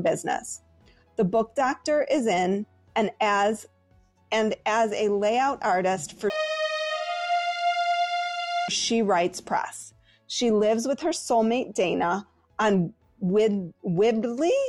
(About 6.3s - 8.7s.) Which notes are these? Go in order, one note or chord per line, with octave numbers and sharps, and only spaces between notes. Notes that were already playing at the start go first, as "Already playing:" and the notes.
Already playing: D#5
F5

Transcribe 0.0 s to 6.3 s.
business. The book doctor is in and as and as a layout artist for